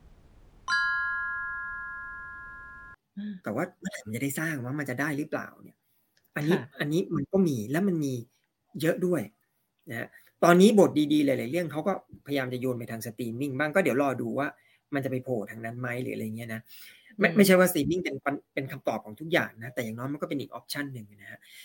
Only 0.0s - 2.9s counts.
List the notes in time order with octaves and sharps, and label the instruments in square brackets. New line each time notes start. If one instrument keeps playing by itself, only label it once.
[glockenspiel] C6 F6 G#6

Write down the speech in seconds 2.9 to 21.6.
แต่ว่าเมื่อไหร่มันจะได้สร้างว่ามันจะได้หรือเปล่าเนี่ยอันนี้อันนี้มันก็มีแล้วมันมีเยอะด้วยนะตอนนี้บทดีๆหลายๆเรื่องเขาก็พยายามจะโยนไปทางสตรีมมิ่งบ้างก็เดี๋ยวรอดูว่ามันจะไปโผล่ทางนั้นไหมหรืออะไรเงี้ยนะไม่ไม่ใช่ว่าสตรีมมิ่งเป็น เป็นคำตอบของทุกอย่างนะ แต่อย่างน้อยมันก็เป็นอีก option หนึ่งนะฮะ